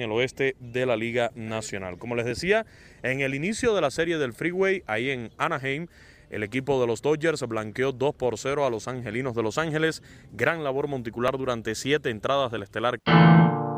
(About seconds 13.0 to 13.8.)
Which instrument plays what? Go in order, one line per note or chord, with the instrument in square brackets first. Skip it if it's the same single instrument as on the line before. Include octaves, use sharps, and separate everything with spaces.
[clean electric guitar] E2 E3 A3 [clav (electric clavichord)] A#2 D3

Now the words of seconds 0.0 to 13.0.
el oeste de la Liga Nacional. Como les decía, en el inicio de la serie del Freeway, ahí en Anaheim, el equipo de los Dodgers blanqueó 2 por 0 a los Angelinos de Los Ángeles. Gran labor monticular durante siete entradas del estelar